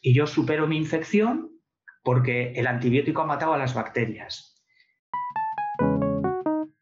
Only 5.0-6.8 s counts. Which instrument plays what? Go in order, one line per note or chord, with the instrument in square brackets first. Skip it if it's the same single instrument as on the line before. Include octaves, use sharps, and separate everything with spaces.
[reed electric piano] B5
A5
G#5
E2 C#3 G#3 C#4 B4
C#5
F#4
D#4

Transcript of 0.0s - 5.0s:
Y yo supero mi infección porque el antibiótico ha matado a las bacterias.